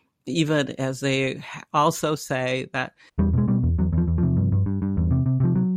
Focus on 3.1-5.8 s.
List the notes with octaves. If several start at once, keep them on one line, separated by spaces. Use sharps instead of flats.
E2 G3
B2 G#3
B2 G3
E2
E2 F#3
E2 F3
E2
C3 F3
G2
G2
G2
G2
E2
C3
C3
C3 F3
F#3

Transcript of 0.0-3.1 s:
even as they also say that,